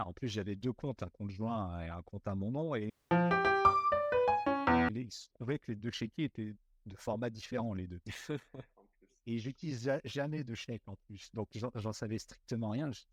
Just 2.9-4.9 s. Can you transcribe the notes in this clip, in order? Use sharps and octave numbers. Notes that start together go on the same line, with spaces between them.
F3
G4
G4
D6
D5
B4
G#5
C#4
E2